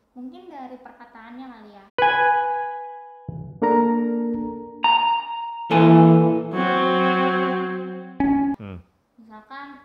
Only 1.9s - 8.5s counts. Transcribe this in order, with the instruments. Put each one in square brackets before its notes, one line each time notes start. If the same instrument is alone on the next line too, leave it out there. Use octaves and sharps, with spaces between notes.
[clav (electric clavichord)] B4 G#5
[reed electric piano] A#3 D4 A4 A#4 A#5
[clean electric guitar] A#5
[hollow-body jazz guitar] A#2 A4 G#5 [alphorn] E3
[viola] F#3 C4
[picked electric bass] C#4